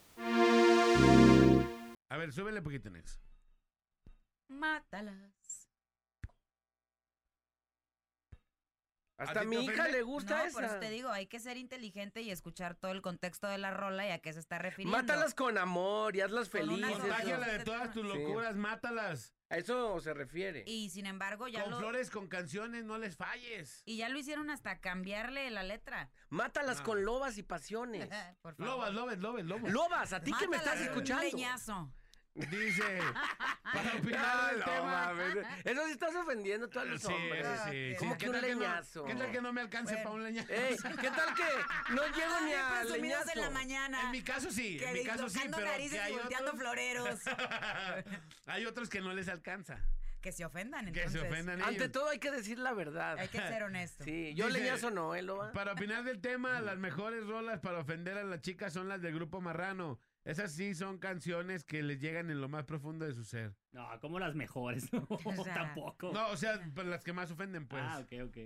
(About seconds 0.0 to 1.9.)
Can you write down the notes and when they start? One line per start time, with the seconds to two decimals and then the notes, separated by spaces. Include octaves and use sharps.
0.16 A#3 F4
0.96 C2